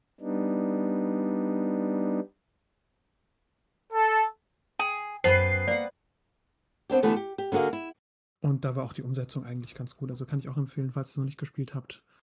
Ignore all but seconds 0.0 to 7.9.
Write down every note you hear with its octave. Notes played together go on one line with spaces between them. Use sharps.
G3 B3 D4 D#4
A4
G#4 G5
F#2 B3 B4 C5 G5 C7
A#3 D5 F#5
B3 C4 D4 G4
D3 E3 A3 B3 G4 B4
G4
G4
D3 A#3 F#4 G#4 F5
E4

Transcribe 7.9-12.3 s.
und da war auch die Umsetzung eigentlich ganz gut. Also kann ich auch empfehlen, falls ihr es noch nicht gespielt habt,